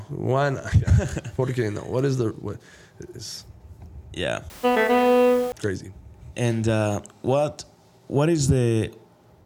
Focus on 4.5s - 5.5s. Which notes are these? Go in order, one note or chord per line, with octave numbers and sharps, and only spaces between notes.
B3
A3
B3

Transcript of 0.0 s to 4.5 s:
Why not? ¿Por qué no? What is the what? It's Yeah.